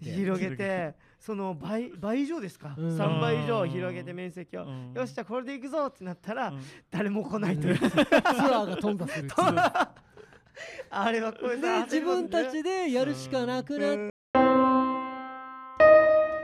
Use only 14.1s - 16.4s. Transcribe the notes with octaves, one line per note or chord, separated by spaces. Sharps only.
C4
D#5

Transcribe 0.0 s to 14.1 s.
広げてその倍倍以上ですか？うん。3倍以上広げて面積を。うん。よっしゃこれでいくぞってなったらうん。誰も来ないという。ツアーが飛んだ するあれはこれでさ自分たちでやるしかなくなっ